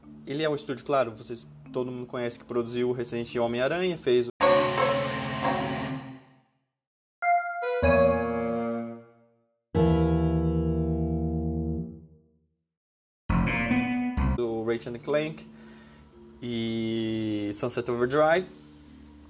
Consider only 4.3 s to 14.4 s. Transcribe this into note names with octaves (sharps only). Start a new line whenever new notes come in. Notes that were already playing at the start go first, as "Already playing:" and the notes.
D2 C3 D4 F#4 C#5
A4 C5 C#5
F#3 F4 G4
F5
B4
E2 A#2 C#5 G#5
D#2 E3
F1
A#2
B3
C2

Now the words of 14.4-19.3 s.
o Ratchet Clank e Sunset Overdrive.